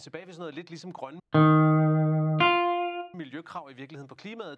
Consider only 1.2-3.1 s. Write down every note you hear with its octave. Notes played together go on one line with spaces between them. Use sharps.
D#3
F4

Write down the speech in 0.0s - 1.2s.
er tilbage ved sådan noget lidt ligesom grønne